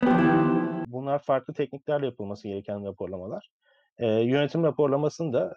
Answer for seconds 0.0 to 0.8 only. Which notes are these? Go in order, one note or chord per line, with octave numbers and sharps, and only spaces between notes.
D#3 F3 B3 E4 G4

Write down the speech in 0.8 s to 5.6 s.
bunlar farklı tekniklerle yapılması gereken raporlamalar. Eee, yönetim raporlamasını da,